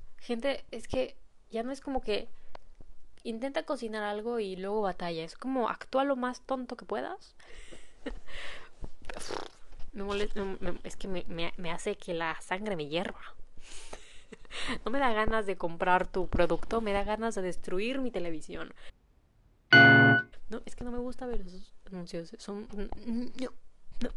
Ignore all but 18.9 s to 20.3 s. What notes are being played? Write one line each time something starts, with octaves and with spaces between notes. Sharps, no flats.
A#2 C#3 F4 F#6